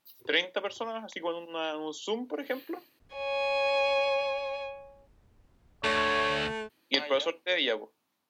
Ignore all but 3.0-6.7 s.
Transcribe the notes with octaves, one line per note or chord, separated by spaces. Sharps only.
C#5 G#5
D2 A3 C#5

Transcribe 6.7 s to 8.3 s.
y el Ah, profesor te veía, pues.